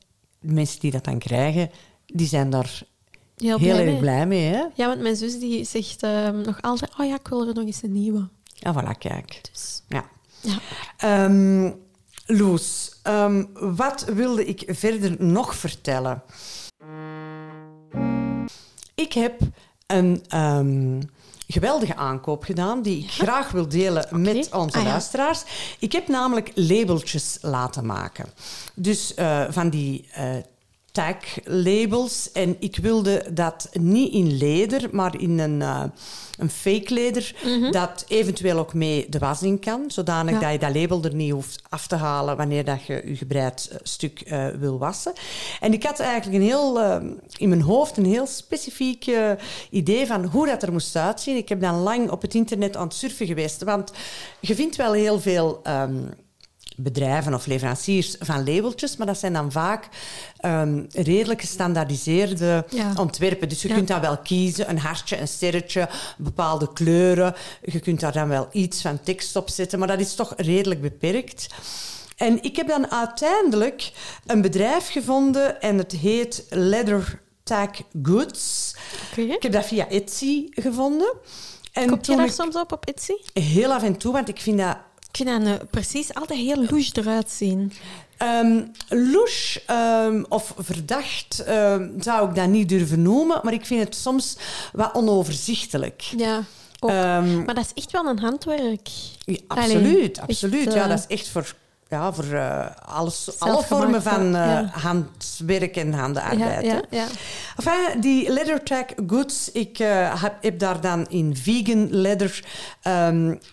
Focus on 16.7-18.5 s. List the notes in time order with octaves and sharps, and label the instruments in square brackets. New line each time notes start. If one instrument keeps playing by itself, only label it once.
[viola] D#3
[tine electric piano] C2 C#4 [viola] A#3